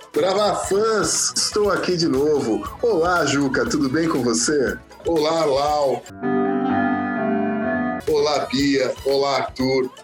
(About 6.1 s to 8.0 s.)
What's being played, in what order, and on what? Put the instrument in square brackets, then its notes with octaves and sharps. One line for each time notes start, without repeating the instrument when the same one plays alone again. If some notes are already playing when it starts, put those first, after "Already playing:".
Already playing: [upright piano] G2
[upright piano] D3 G3 [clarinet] B3
[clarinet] C4
C4
[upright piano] G2 [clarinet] B3
[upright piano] D3 G3 [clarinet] A3
[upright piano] F2 [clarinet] B3